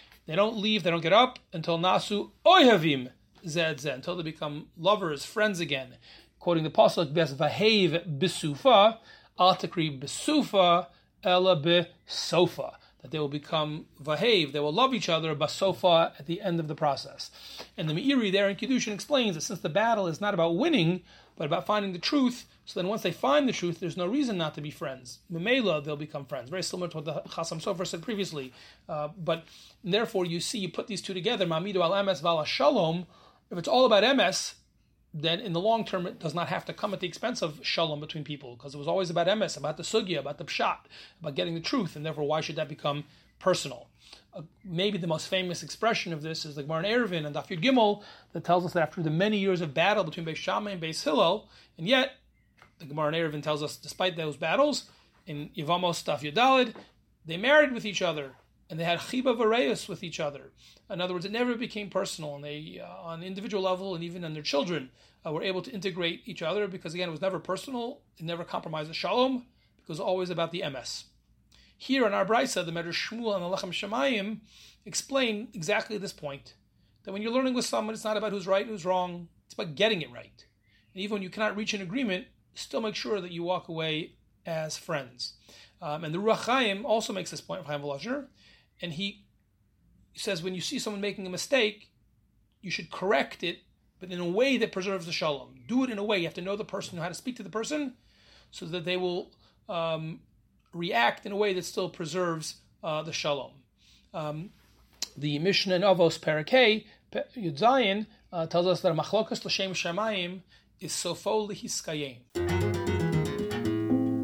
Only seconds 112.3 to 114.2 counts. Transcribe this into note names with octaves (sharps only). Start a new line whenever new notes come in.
F2 F3 F4
F#2 F#3
G#2 G#3 F4
G2 G3
F#2 F#3 G#3
E2 E3
D#2 D#3 G#3
D2 D3
A2 G#3
A#2
A2 E4
C4